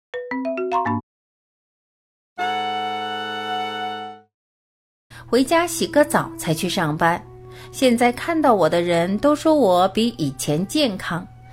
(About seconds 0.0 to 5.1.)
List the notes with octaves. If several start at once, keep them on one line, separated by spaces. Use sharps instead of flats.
B4
C4
E5
F#4
F5 A#5 C6 C#6
G#2 A#3 D4 B5
G#2 A4 F#5